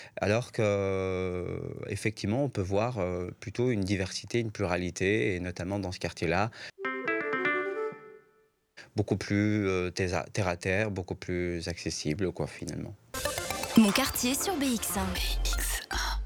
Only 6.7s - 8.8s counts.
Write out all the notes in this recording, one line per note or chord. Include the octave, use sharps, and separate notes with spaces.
G4
C4
G4
B4
E4 A4
D4 A4
C4 F#4
D4
F#4
G4
A4